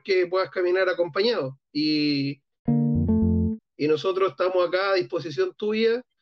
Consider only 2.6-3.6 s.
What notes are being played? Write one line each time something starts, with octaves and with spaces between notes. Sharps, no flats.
D3 A#3
F2
A3
F2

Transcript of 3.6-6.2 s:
nosotros estamos acá a disposición tuya.